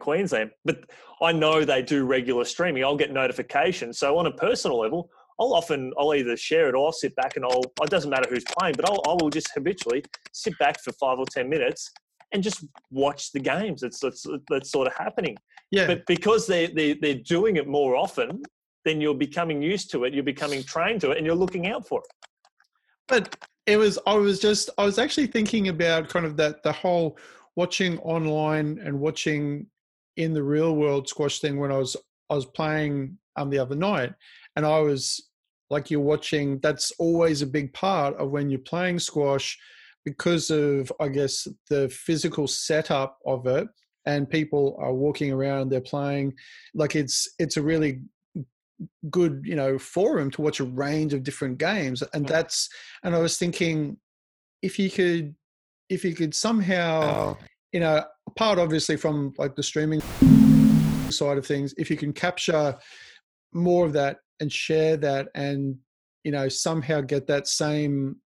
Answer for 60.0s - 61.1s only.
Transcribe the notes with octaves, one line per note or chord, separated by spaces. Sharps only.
D#3 A3 C4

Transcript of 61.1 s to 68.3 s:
side of things if you can capture more of that and share that and you know somehow get that same